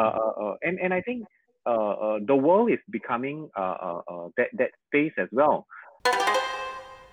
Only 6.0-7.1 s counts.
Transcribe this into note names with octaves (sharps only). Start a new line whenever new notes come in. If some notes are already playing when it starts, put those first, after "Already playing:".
B3
G3
G4
G#3
C5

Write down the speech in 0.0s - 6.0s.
uh, uh, uh, and and I think uh, uh, the world is becoming uh, that that space as well.